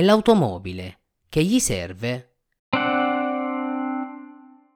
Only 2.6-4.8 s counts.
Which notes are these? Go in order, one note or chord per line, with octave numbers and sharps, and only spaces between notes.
C4 D4 F#5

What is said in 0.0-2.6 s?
l'automobile che gli serve